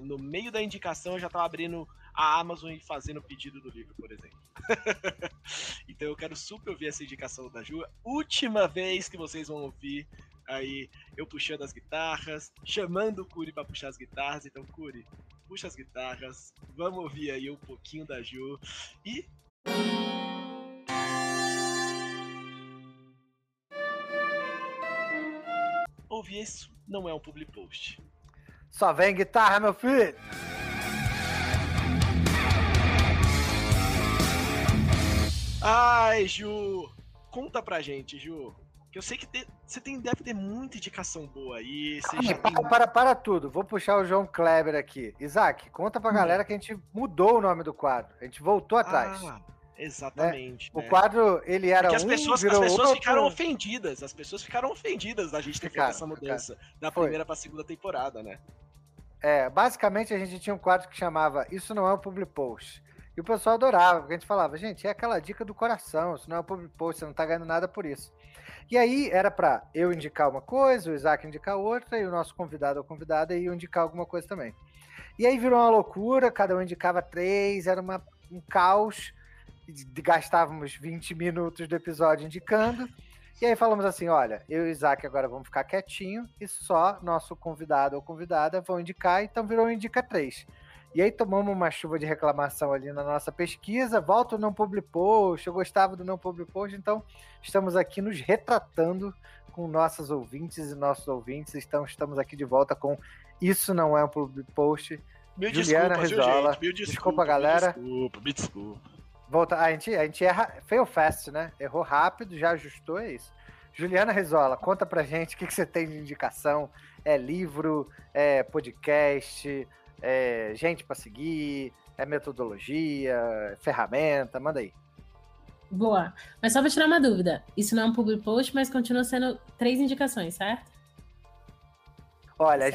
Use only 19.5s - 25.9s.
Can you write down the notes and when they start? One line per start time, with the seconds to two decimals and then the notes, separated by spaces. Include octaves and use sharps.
19.66 F#3 A3 A#3 C4 G#4 A#4
20.89 C3 F4 G4 D5
23.73 D5
24.06 D5
24.44 C5
24.82 E5
25.14 D#4
25.45 F5